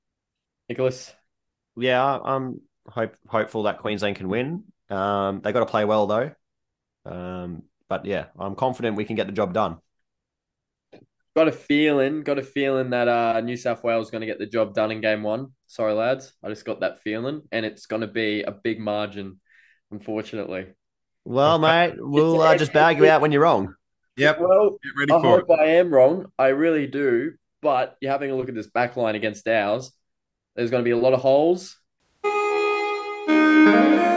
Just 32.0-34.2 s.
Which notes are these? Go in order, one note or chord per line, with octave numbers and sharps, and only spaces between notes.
G#4
D#4
G#3
A#3
C#4
D#4
F4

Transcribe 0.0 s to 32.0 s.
Nicholas. Yeah, I'm hope hopeful that Queensland can win. Um, they got to play well though. Um, but yeah, I'm confident we can get the job done. Got a feeling, got a feeling that uh, New South Wales is going to get the job done in game one. Sorry, lads, I just got that feeling, and it's going to be a big margin, unfortunately. Well, mate, we'll uh, just bag you out when you're wrong. Yep. Well, Get ready I for hope it. I am wrong. I really do. But you're having a look at this back line against ours. There's going to be a lot of holes.